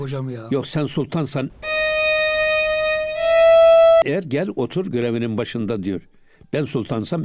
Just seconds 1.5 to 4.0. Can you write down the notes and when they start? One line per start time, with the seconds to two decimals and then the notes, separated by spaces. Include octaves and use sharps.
1.65 D#5
3.17 E5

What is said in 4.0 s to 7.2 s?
eğer gel otur görevinin başında diyor. Ben sultansam